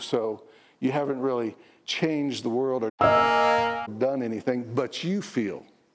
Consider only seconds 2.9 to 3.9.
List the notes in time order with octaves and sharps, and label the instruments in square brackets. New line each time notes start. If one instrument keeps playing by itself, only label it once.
[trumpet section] A#3 G#5 [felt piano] D#5 E6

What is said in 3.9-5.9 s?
done anything, but you feel